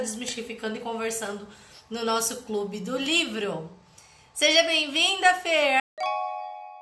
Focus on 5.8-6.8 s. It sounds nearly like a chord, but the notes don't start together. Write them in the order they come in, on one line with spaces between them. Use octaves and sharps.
D#5 F#5 C#6 G#5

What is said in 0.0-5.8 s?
desmistificando e conversando no nosso clube do livro. Seja bem-vinda, Fer!